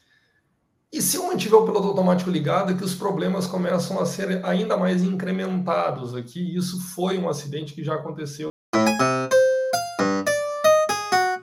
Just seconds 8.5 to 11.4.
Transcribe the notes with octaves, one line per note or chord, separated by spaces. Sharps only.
A2
G#5
C3
C5
F5
G2
D5
D#5
G#4
F#4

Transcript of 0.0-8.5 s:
E se eu mantiver o piloto automático ligado, é que os problemas começam a ser ainda mais incrementados aqui. Isso foi um acidente que já aconteceu,